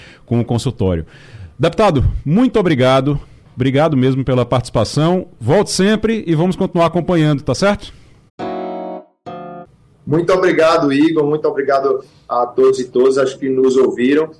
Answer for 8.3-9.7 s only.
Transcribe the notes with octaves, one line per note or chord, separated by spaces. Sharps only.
F#3 A#3 C#4 D#4 E4
D2 F3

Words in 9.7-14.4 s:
Muito obrigado, Igor. Muito obrigado a todos e todas as que nos ouviram.